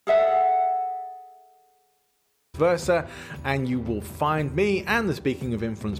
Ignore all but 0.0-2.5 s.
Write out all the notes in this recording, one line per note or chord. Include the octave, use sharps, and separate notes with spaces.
G#4 A4 E5 F#5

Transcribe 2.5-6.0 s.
versa, and you will find me and the Speaking of Influence